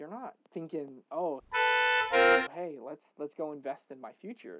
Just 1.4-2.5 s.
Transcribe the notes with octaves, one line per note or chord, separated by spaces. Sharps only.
A4 B4
C4 F4 A#4